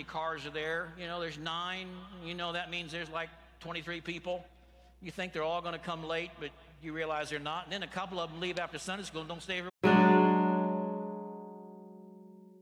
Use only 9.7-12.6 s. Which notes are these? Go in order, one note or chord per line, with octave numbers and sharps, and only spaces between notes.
F#3 G#3 D4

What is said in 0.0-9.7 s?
cars are there. You know, there's nine. You know that means there's like 23 people. You think they're all going to come late, but you realize they're not. And then a couple of them leave after Sunday school and don't stay for